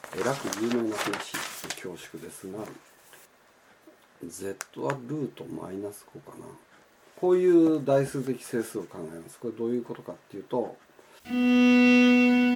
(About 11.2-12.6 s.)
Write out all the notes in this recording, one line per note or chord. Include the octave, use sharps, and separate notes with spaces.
B3